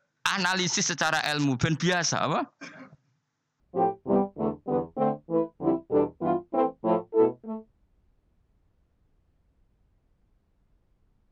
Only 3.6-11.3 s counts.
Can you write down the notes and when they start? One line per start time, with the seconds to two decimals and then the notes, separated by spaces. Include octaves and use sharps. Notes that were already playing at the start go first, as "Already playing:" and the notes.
3.74 A2 F3 C4 G4
4.06 E2 C3 E3 G3 B3
4.37 E2 D3 A3
4.67 E2 D3 G3 B3
4.97 D3 A3 C4
5.28 E3 A3 E4 B4
5.59 F2 D3 G3 C4 E4
5.90 E2 B2 G3 D4 A4
6.21 G2 E3 B3 F4
6.52 E3 A3 C4
6.83 A2 F3 A3
7.13 B2 A3 E4 A4
7.45 A3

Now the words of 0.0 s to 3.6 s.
analisis secara ilmu ben biasa apa?